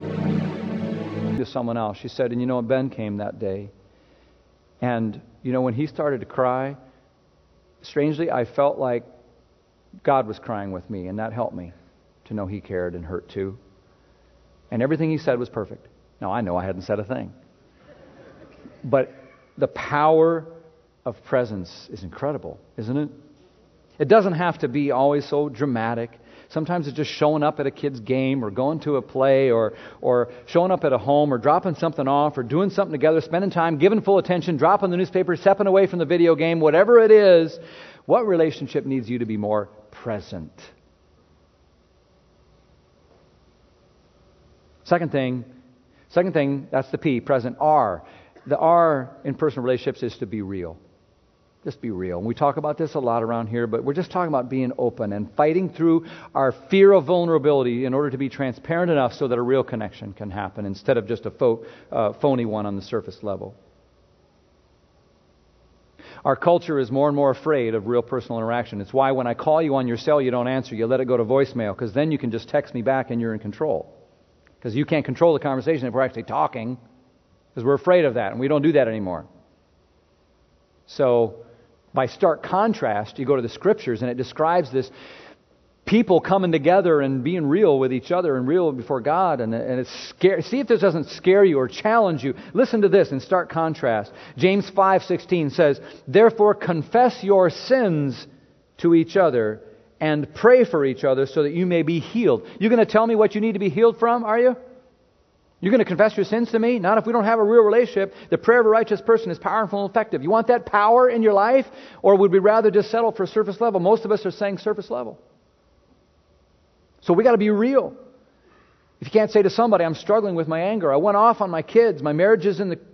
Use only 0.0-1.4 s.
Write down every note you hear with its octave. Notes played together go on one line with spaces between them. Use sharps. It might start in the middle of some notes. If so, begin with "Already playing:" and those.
Already playing: G2 D#3 F#3 A3
D5
G#2 E3 A3 C#5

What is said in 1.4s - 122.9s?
to someone else. She said, And you know, Ben came that day. And, you know, when he started to cry, strangely, I felt like God was crying with me, and that helped me to know he cared and hurt too. And everything he said was perfect. Now, I know I hadn't said a thing. But the power of presence is incredible, isn't it? It doesn't have to be always so dramatic. Sometimes it's just showing up at a kid's game or going to a play or, or showing up at a home or dropping something off or doing something together, spending time, giving full attention, dropping the newspaper, stepping away from the video game, whatever it is. What relationship needs you to be more present? Second thing, second thing, that's the P, present. R. The R in personal relationships is to be real. Just be real. And we talk about this a lot around here, but we're just talking about being open and fighting through our fear of vulnerability in order to be transparent enough so that a real connection can happen instead of just a fo- uh, phony one on the surface level. Our culture is more and more afraid of real personal interaction. It's why when I call you on your cell, you don't answer. You let it go to voicemail because then you can just text me back and you're in control. Because you can't control the conversation if we're actually talking because we're afraid of that and we don't do that anymore. So, by stark contrast, you go to the scriptures and it describes this people coming together and being real with each other and real before God. And, and it's scary. See if this doesn't scare you or challenge you. Listen to this in stark contrast. James 5:16 says, "Therefore confess your sins to each other and pray for each other so that you may be healed." You going to tell me what you need to be healed from, are you? You're going to confess your sins to me? Not if we don't have a real relationship. The prayer of a righteous person is powerful and effective. You want that power in your life? Or would we rather just settle for surface level? Most of us are saying surface level. So we got to be real. If you can't say to somebody, I'm struggling with my anger, I went off on my kids, my marriage is in the